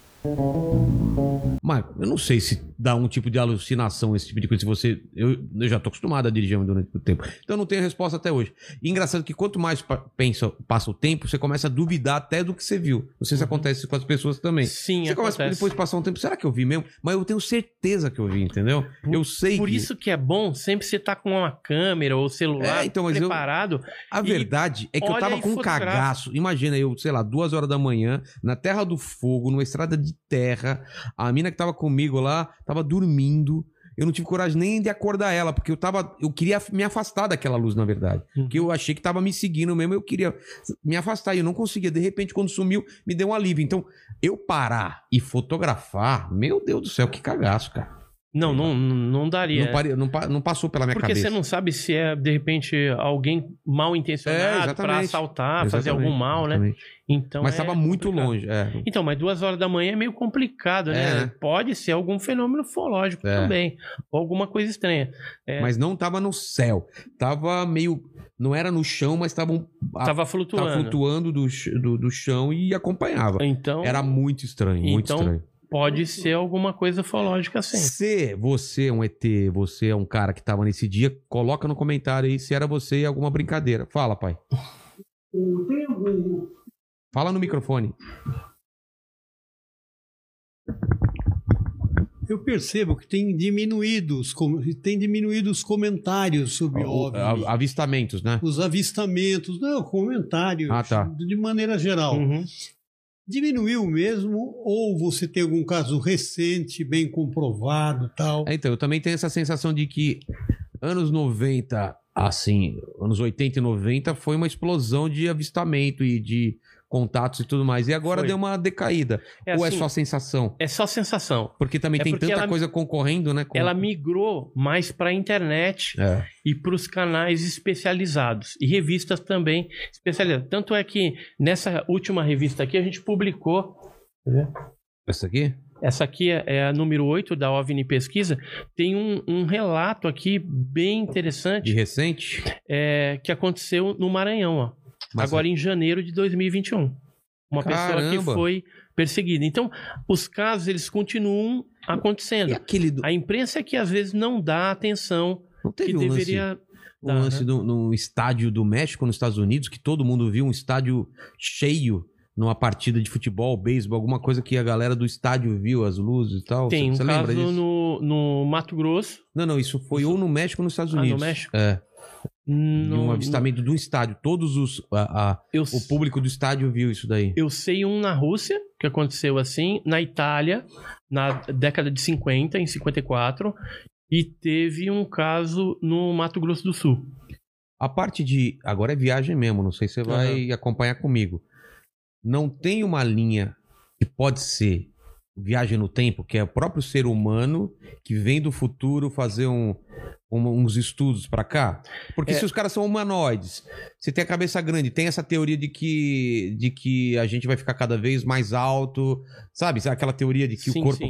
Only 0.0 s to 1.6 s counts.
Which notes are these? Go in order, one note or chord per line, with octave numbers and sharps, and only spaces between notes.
D3
C#3
E3
B1
A1
A1
C#3
C2